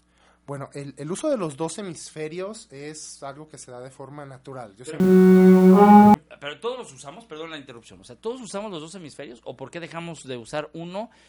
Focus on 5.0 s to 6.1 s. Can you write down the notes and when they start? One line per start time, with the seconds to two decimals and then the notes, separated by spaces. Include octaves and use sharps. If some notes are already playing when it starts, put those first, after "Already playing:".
Already playing: F#3
5.76 G#3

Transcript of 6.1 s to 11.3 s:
pero, todos los usamos, perdón la interrupción, o sea, ¿todos usamos los dos hemisferios o por qué dejamos de usar uno